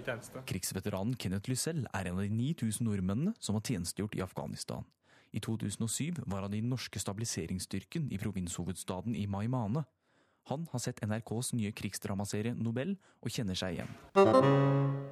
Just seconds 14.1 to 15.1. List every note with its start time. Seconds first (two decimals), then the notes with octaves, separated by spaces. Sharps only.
14.16 G3
14.25 A2
14.33 C4
14.41 C#3